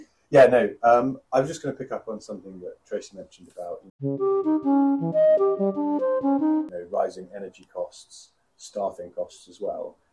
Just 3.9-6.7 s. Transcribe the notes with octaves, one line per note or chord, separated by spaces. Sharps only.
C#3
G4
D#4
C#4
E3
D#5
G4
G3
D4
C5
C#4
D#4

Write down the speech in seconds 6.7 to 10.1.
know rising energy costs, staffing costs as well.